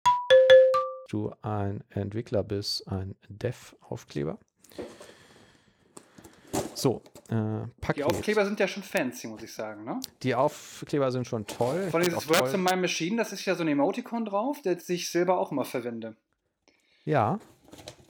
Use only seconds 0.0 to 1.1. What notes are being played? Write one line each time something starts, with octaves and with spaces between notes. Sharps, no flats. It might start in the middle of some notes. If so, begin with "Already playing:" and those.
B5
C5
C5
D6